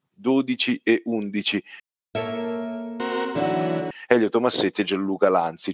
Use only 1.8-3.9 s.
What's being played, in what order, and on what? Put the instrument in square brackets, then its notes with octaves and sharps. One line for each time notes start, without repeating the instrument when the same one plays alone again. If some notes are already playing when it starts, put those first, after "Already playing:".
[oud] A#3 A4 C#5 [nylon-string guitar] E5
[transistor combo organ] C4 F#4 A#4
[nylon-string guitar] D3 F#3 [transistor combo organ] E3 [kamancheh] D#4 F#4